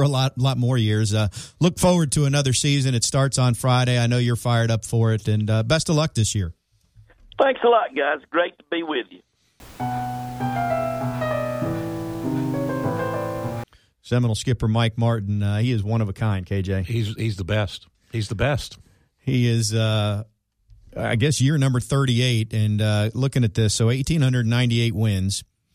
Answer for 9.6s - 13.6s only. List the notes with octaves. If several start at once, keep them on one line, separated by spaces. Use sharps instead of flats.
B2 F#5
B2 G5
F5
E5
B2
D#5
D5
A2 E3
C3 D#3
C#5
C5
A2 E3 B4
C5
D5
A#2